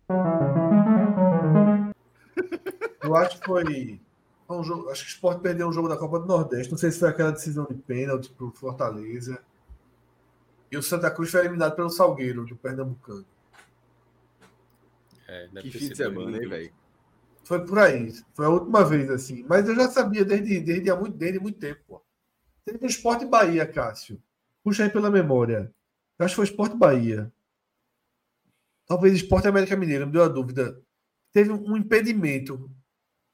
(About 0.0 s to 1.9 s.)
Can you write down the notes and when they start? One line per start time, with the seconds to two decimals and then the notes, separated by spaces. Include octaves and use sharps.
0.10 F#3
0.25 E3
0.40 C#3
0.55 E3
0.71 G#3
0.86 A3
0.96 F#3
1.00 G#3
1.17 F#3
1.32 E3
1.43 D#3
1.55 G#3
1.66 G#3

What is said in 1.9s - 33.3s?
Eu acho que foi. Um jogo, acho que o Sport perdeu um jogo da Copa do Nordeste. Não sei se foi aquela decisão de pênalti para o Fortaleza. E o Santa Cruz foi eliminado pelo Salgueiro, do Pernambucano. É, que fim de semana, hein, velho? Foi por aí. Foi a última vez, assim. Mas eu já sabia desde, desde, há muito, desde muito tempo, pô. Teve um Esporte Bahia, Cássio. Puxa aí pela memória. Eu acho que foi Esporte Bahia. Talvez Esporte América Mineiro, me deu a dúvida. Teve um impedimento